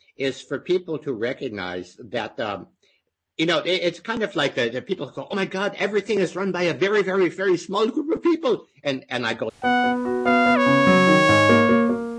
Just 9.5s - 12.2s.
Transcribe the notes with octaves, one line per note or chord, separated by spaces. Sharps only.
B3 F#5
B3
F#4
B3 F5
B3
C#5
C#3
F#3
D#3
G#2
A#3
A#3
A#3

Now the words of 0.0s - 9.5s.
is for people to recognize that, um, you know, it, it's kind of like the, the people go, "Oh my God, everything is run by a very, very, very small group of people," and and I go,